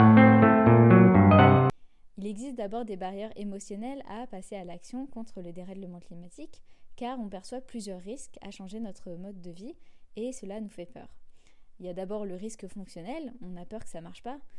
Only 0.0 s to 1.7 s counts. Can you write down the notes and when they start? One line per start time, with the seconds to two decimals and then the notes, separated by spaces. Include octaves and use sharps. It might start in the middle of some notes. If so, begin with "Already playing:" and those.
Already playing: A2 F#5
0.17 C4
0.42 A3
0.66 A#2
0.90 F#3
1.14 G2
1.31 D#5
1.39 C3 F#5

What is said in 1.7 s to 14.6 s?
Il existe d'abord des barrières émotionnelles à passer à l'action contre le dérèglement climatique, car on perçoit plusieurs risques à changer notre mode de vie et cela nous fait peur. Il y a d'abord le risque fonctionnel, on a peur que ça ne marche pas.